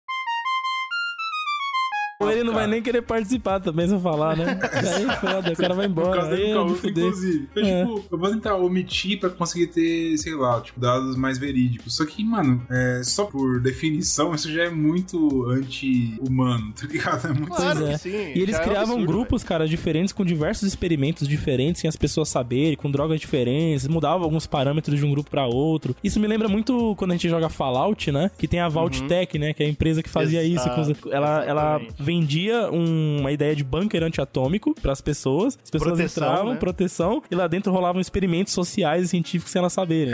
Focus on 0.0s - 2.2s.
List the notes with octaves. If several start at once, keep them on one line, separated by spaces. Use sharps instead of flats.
C6
A#5
C6
C6
F6
E6
D#6
D6
C#6
C6
G#5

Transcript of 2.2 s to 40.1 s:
Ou ele não vai cara. nem querer participar também se eu falar, né? Aí é foda, o cara vai Por embora. causa da Aí é fuder. inclusive. Então, É. tipo, eu vou tentar omitir pra conseguir ter, sei lá, tipo, dados mais verídicos. Só que, mano, é, só por definição, isso já é muito anti-humano, tá ligado? É muito Claro é. sim. E eles é um criavam absurdo, grupos, cara, diferentes, com diversos experimentos diferentes, sem as pessoas saberem, com drogas diferentes, mudavam alguns parâmetros de um grupo pra outro. Isso me lembra muito quando a gente joga Fallout, né? Que tem a Vault Tech, né? Que é a empresa que fazia isso. com os- Exato, ela, ela exatamente. vendia um- uma ideia de bunker antiatômico pras pessoas. As pessoas Proteção, entravam, né? proteção, e lá dentro rolavam experimentos sociais e científicos sem elas saberem.